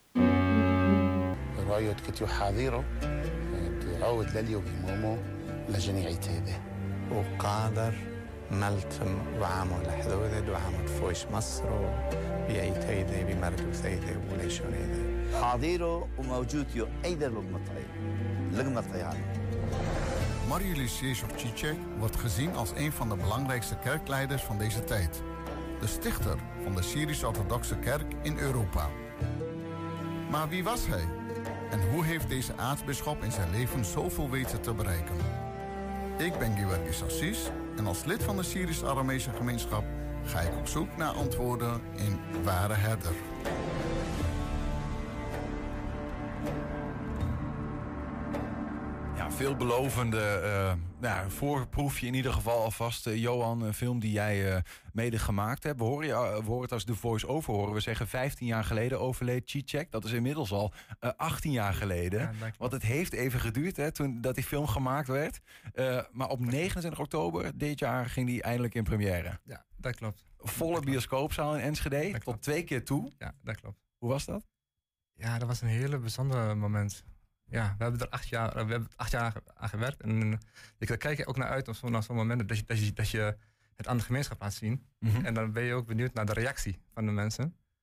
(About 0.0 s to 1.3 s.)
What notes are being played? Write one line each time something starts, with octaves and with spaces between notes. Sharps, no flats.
F#2 B3
A3
G3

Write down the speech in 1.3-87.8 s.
رأيت كتير حاضره عود لليو بمومو لجميع تيده وقادر ملتم وعامو لحدودد وعامو فوش مصر بيأي تيده بمردو ثيده وليشونيده حاضيرو وموجود يو أيضا لقمة لقمة طيان Mariulis Jezus Cicek wordt gezien als een van de belangrijkste kerkleiders van deze tijd. De stichter van de Syrisch-orthodoxe kerk in Europa. Maar wie was hij? En hoe heeft deze aartsbisschop in zijn leven zoveel weten te bereiken? Ik ben Georgis Assis en als lid van de Syrisch-Aramese gemeenschap ga ik op zoek naar antwoorden in Ware Herder. Veelbelovende uh, nou, voorproefje in ieder geval alvast. Uh, Johan, een film die jij uh, mede gemaakt hebt. We horen, je, we horen het als de voice-over horen. We zeggen 15 jaar geleden overleed Cicek. Dat is inmiddels al 18 jaar geleden. Ja, Want het heeft even geduurd hè, toen dat die film gemaakt werd. maar op 29 oktober dit jaar ging die eindelijk in première. Ja, dat klopt. Volle dat bioscoopzaal in Enschede. Dat tot twee keer toe. Ja, dat klopt. Hoe was dat? Ja, dat was een hele bijzonder moment ja, we hebben er acht jaar, we hebben acht jaar aan gewerkt. En ik kijk er ook naar uit op zo, naar zo'n moment dat je, dat, je, dat je het aan de gemeenschap laat zien. Mm -hmm. En dan ben je ook benieuwd naar de reactie van de mensen.